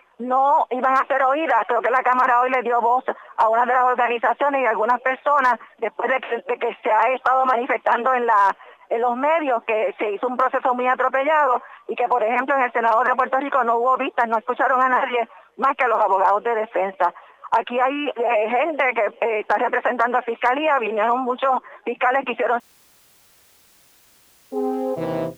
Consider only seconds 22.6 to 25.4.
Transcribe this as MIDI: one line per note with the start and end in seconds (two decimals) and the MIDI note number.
24.53 24.96 60
24.53 24.96 68
24.97 25.26 39
24.97 25.26 48
24.97 25.26 52